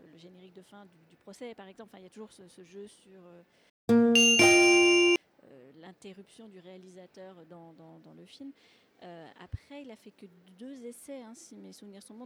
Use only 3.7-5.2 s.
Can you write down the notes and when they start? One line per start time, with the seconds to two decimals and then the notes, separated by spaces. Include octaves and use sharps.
3.89 A#3
4.15 F7
4.39 F4 D#5 G5 D7